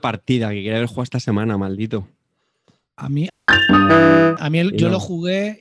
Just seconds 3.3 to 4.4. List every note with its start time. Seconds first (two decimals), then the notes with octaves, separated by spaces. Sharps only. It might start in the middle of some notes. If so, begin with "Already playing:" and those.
3.48 G6 A6 F7
3.69 G2 D#6
3.89 E3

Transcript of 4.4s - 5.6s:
a mí el- yo no. lo jugué